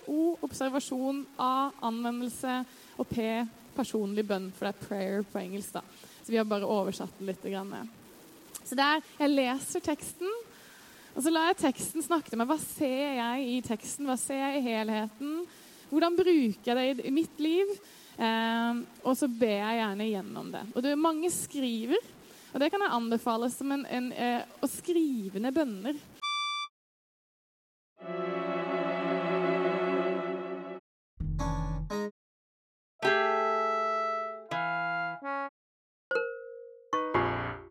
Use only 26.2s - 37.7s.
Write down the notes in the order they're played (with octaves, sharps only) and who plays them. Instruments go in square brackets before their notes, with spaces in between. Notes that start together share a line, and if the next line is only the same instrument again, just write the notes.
[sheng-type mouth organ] D6
[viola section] F3 F#3 C#4 F#4 D5 E5
[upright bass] F1 D#3
[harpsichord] E3 C#4 D4
G#3 D#4 A#5
[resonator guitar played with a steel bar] A3 G4 G#4 [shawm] E5
[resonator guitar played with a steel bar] E3 [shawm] F5
[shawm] C#4
[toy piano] A#4 C5
[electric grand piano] D#4 B4 [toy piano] C#6
[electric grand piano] A#1 F2 G#5 [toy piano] F4 G4